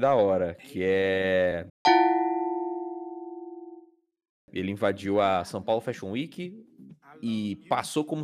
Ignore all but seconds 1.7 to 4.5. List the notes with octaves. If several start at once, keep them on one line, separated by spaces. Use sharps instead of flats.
E4 F4 F5 F#5 A5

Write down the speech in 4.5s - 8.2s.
ele invadiu a São Paulo Fashion Week e passou como